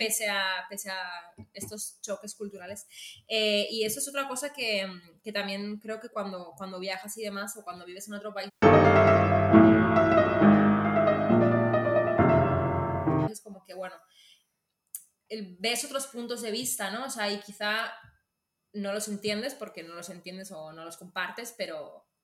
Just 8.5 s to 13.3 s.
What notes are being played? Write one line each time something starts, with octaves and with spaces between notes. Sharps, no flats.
G1 G2 D#3 A4
D#5
F5
E5
E5
B1 A2 E3
E5
E5
D#5
G#1 G#2 D#3
F5
E5
D#5
A#1 A#2 E5
D5
D5
D#5
D5
D#5
E5
F#1 F2 C3 D#3 F5
E5
F5
C3 D#3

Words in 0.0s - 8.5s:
Pese a, pese a estos choques culturales. Eh, y eso es otra cosa que, que también creo que cuando, cuando viajas y demás, o cuando vives en otro país,